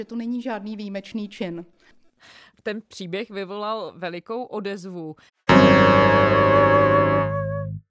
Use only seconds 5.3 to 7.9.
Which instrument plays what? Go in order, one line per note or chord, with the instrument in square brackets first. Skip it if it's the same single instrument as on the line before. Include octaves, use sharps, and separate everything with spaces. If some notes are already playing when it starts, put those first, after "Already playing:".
[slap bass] G#1 [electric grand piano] F#2 [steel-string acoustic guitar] D#3 G3 C4 [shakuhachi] C#5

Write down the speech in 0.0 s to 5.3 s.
to není žádný výjimečný čin ten příběh vyvolal velikou odezvu.